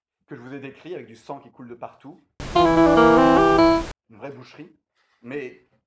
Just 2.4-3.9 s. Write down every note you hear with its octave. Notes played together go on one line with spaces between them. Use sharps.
E3 F4
E4
E4
D4
A#3
C4
G4
E4